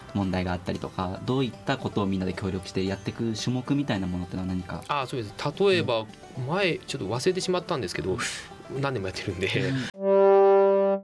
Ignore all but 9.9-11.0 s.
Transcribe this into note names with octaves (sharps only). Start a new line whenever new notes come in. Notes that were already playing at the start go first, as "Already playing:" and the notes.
G3